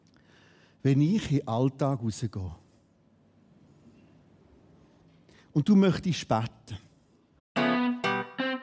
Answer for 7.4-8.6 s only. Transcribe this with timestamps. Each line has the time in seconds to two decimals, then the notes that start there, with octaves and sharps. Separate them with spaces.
7.56 C#3 F3 A3 B3 C#4
8.04 B2 G3 B3
8.40 C4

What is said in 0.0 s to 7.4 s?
wenn ich in den Alltag rausgehe und du möchtest beten.